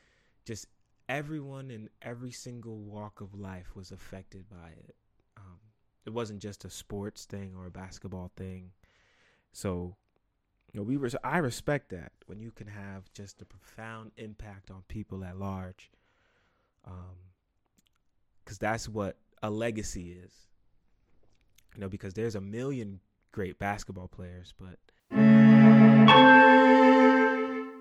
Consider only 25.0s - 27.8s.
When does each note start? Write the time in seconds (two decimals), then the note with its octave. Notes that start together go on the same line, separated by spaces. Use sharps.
25.13 C#3 A3
26.08 C4 A4 C5 A5 C#6